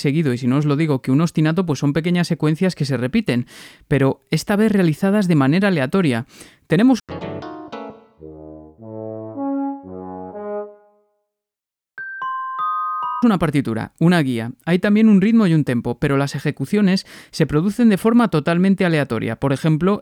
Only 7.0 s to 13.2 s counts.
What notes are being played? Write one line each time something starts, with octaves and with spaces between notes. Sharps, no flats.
F2 C3 D#3 C#4
G2 D3 E3 F#3 A3 D4
D#4 F4 F#4
A3 A#3 C#4 B4 E5
D#2
A2
C#4
F#2
G#3
G6
C6
D#6
B5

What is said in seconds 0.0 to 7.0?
seguido, y si no os lo digo, que un ostinato pues son pequeñas secuencias que se repiten, pero esta vez realizadas de manera aleatoria. Tenemos